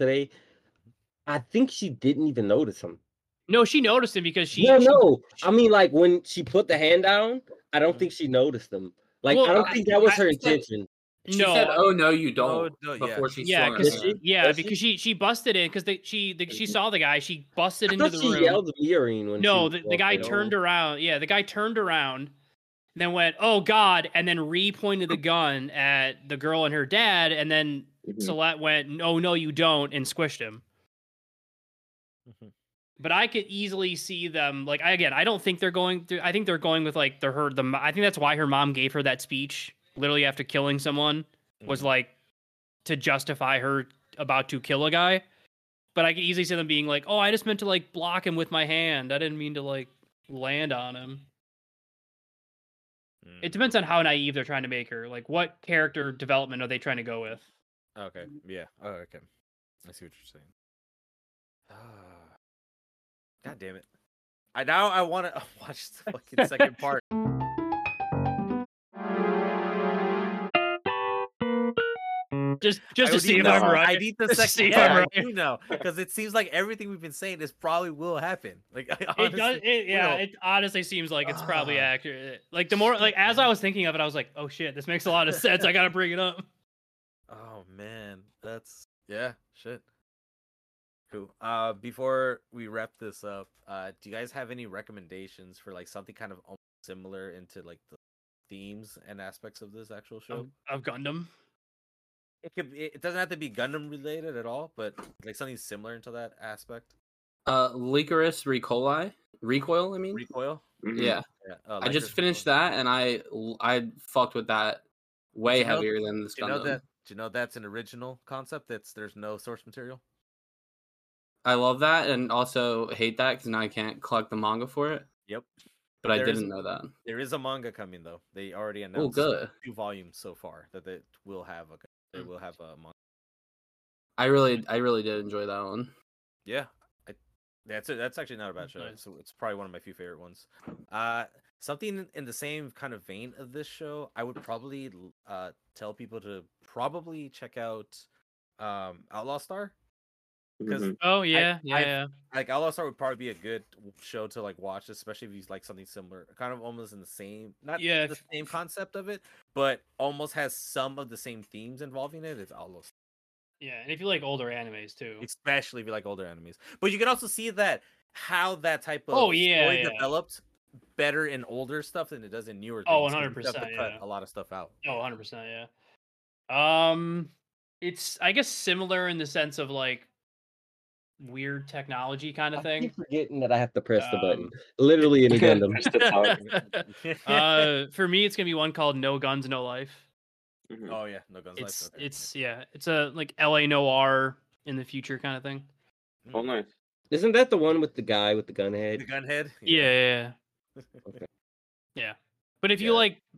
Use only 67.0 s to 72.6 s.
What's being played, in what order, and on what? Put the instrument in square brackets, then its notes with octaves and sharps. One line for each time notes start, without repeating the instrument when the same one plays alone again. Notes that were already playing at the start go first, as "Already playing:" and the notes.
[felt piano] A3
C2
A5
E4
G#5
D#7
G5
F#1
G5
G3
B3
[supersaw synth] F#3 G3 A3 F4 G4 G#4
[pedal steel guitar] F4 D#5 F5
G4 B4 A5 B5 C#6
A#3 B4
A#4 F#6
F#5
C#3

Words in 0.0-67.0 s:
today. I think she didn't even notice him. no, she noticed him because she. no, she- no. I mean, like when she put the hand down, I don't think she noticed him. Like Well, I don't I- think that was I her said- intention. She no. said, "Oh no, you don't." no, yeah. before she yeah, swung her because yeah, she? because she she busted in because they she the, she saw the guy. She busted I into the she room. yelled at Irene when No, she the, the guy walked in. turned around. Yeah, the guy turned around, then went, "Oh God!" and then re-pointed the gun at the girl and her dad, and then. Suletta went, "No, no, you don't," and squished him. Mhm. But I could easily see them like I again. I don't think they're going through. I think they're going with like the her the. I think that's why her mom gave her that speech literally after killing someone was Mhm. like to justify her about to kill a guy. But I could easily see them being like, "Oh, I just meant to like block him with my hand. I didn't mean to like land on him." Mm. It depends on how naive they're trying to make her. Like, what character development are they trying to go with? Okay. Yeah. Oh, okay. I see what you're saying. Ah. God damn it! I now I want to watch the fucking second part.